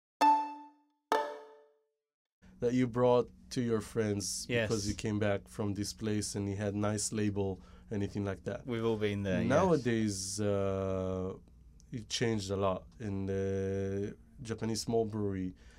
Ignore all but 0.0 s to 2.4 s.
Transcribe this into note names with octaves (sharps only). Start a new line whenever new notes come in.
D4 A5
A4 D5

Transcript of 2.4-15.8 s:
that you brought to your friends yes. because you came back from this place and he had nice label anything like that we've all been there nowadays yes. uh, it changed a lot in the japanese small brewery